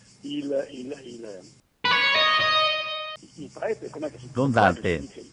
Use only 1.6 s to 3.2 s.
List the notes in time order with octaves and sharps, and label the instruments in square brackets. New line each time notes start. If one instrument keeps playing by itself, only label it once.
[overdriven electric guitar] B4
C#5
D#5
D#5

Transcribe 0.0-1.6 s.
il, il, il,